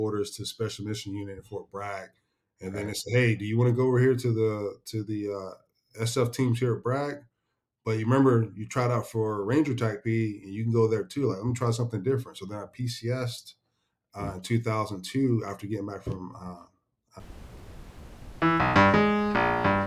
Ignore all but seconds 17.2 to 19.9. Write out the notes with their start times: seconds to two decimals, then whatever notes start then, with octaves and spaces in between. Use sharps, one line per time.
18.42 E3
18.60 B1
18.76 G2
18.94 G#3
19.35 A#1
19.64 G2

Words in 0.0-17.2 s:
orders to special mission unit in Fort Bragg, and then Right. said, "Hey, do you want to go over here to the to the uh, SF teams here at Bragg?" But you remember you tried out for Ranger TACP, and you can go there too. Like, let me try something different. So then I PCS'd uh, in 2002 after getting back from uh,